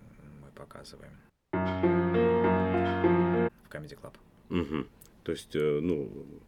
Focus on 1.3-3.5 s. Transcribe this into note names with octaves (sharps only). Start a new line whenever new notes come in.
F#2
F3
A#3
F#2
F4
F3
A#3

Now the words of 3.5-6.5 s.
в Comedy Club. Угу. То есть, э, ну,